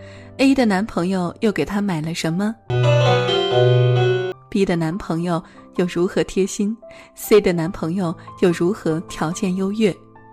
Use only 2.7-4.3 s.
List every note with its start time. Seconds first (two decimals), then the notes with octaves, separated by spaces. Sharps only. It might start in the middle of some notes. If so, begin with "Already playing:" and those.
Already playing: B2
2.83 D4 E4
3.00 C4
3.05 F#3 B3 C#4
3.28 F4 G4
3.51 B2
3.96 F#3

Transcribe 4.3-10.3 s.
？B 的男朋友 又如何贴心？C 的男朋友又如何条件优越？